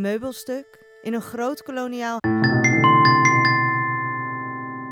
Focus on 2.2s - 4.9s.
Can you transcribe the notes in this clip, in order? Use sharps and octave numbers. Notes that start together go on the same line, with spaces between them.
A2 A6
C3 A6
B2
C7
E3
D3
C6
C3 A6
C7
B2
A6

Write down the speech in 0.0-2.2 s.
meubelstuk in een groot koloniaal